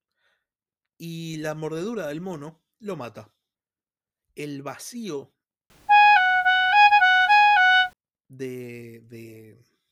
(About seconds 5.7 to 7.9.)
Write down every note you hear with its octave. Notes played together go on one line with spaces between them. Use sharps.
G#5
F#5
F#5
G#5
G#5
F#5
G#5
F#5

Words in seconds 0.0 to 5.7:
y la mordedura del mono lo mata. El vacío